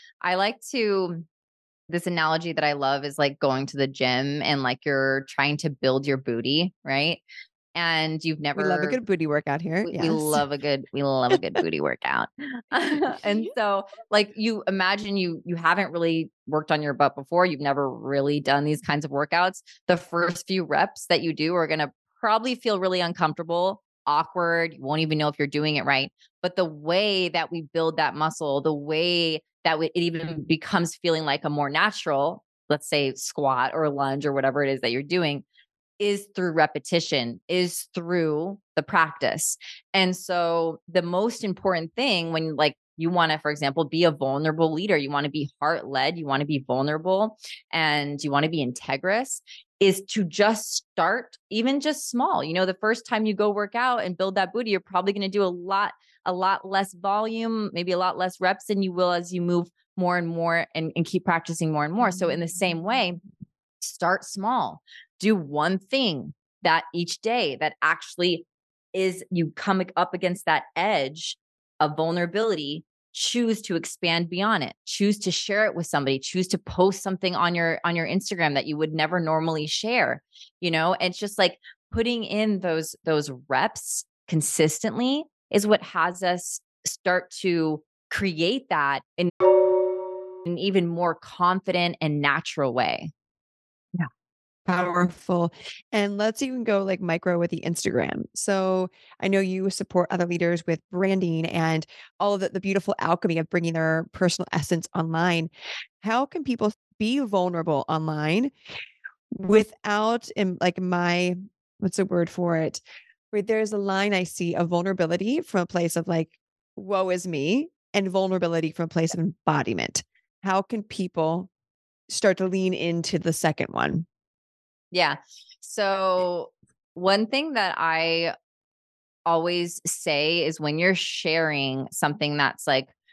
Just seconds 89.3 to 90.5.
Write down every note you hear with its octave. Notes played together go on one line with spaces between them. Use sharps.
F#4 C#5 D5 A#5